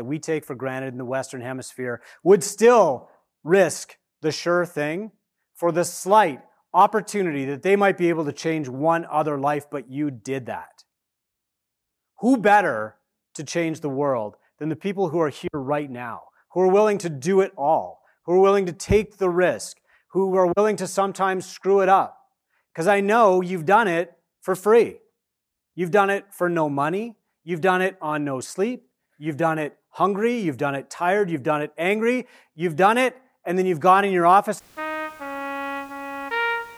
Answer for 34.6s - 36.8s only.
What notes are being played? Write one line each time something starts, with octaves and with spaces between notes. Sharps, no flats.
D#4
C#4
C#4
A#4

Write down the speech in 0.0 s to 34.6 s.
we take for granted in the Western Hemisphere, would still risk the sure thing for the slight opportunity that they might be able to change one other life, but you did that. Who better to change the world than the people who are here right now, who are willing to do it all, who are willing to take the risk, who are willing to sometimes screw it up? Because I know you've done it for free. You've done it for no money. You've done it on no sleep. You've done it hungry. You've done it tired. You've done it angry. You've done it and then you've gone in your office